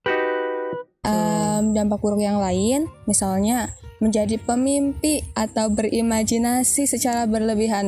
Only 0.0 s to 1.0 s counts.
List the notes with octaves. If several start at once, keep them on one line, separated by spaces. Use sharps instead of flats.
D#4 F#4 G4 B4